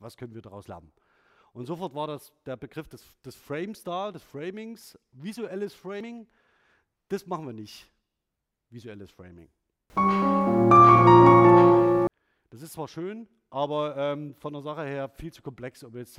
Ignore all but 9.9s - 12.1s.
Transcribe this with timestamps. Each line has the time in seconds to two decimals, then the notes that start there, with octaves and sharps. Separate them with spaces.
9.97 G3 C#6
10.22 C#4
10.47 A#2
10.71 A#2 D6
10.89 C#6
10.95 F3
11.07 A#5
11.20 C#4
11.26 C#6
11.44 F3 A5
11.70 F3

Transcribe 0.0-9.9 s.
was können wir daraus lernen. Und sofort war das der Begriff des, des Frames da, des Framings, visuelles Framing, das machen wir nicht, visuelles Framing.